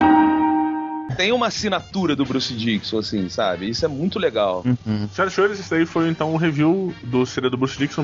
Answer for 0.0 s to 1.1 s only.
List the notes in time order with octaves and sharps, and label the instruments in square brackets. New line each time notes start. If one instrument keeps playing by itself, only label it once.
[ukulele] D#4 [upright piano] G5 A#5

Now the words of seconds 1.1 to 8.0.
tem uma assinatura do Bruce Dixon, assim, sabe? Isso é muito legal. Uhum. Senhoras e senhores, esse daí foi então o review do CD do Bruce Dixon